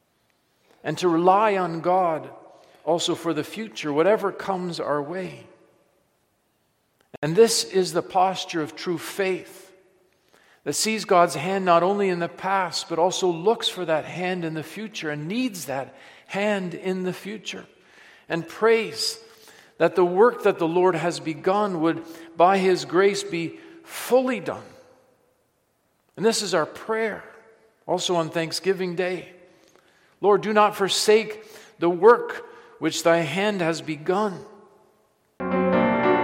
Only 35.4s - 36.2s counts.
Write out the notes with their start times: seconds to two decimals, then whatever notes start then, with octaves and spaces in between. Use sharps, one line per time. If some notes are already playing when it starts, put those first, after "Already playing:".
Already playing: F#2 F#3 C4
35.51 F#3 C4
35.72 C2 A#3 D4
35.93 G3
36.03 D4 F#4